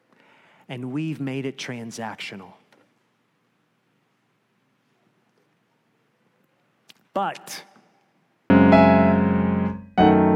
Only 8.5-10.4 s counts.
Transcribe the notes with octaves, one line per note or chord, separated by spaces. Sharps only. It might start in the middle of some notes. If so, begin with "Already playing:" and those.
Already playing: F#2 C#3 G#3 C4
E5 G#5
F#2 D#3 A3 F#5